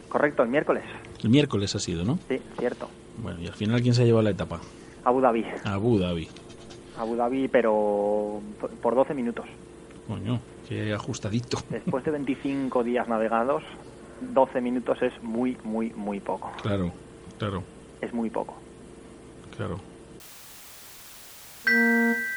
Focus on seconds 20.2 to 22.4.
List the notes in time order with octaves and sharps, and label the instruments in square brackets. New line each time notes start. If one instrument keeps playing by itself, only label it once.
[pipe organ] A#3 [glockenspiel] G6 B6